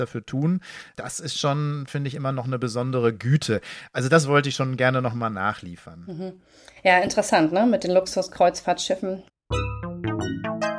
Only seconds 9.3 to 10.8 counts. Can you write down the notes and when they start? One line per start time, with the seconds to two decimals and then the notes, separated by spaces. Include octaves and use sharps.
9.50 C#2 G#2 B4 D#6 E6
9.83 F3
10.04 A2 D#4
10.19 A1 F#2 F#6 A#6
10.44 E3 A3
10.62 D#5 E5 G#5 C6 G6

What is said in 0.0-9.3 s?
dafür tun, das ist schon, finde ich, immer noch eine besondere Güte. Also das wollte ich schon gerne nochmal nachliefern. Mhm. Ja, interessant, ne? Mit den Luxuskreuzfahrtschiffen.